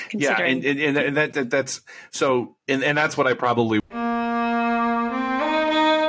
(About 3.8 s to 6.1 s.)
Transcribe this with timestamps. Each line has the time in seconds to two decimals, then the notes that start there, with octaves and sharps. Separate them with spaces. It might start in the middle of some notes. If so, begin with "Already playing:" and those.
3.92 A#3
5.11 C4
5.40 D#4
5.70 D#4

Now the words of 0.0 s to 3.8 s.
Considering yeah, and, and, and that, that, that's so, and, and that's what I probably